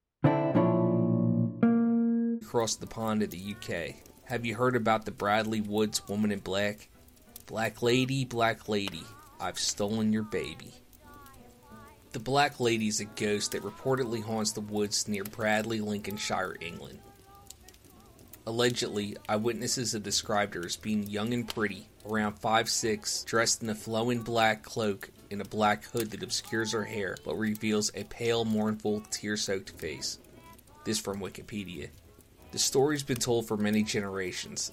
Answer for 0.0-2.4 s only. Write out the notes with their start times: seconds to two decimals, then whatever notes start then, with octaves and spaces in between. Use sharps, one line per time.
0.24 D3 C4 D4 E4
0.53 B1 A#2 F3 D4 E4 C#5
1.63 A#3